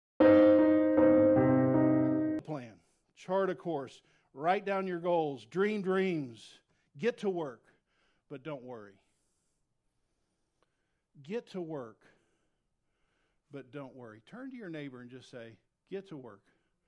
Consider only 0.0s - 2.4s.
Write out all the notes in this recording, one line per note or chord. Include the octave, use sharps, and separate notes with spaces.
D#4 C5
D#4
D#4 C5
C3
D#4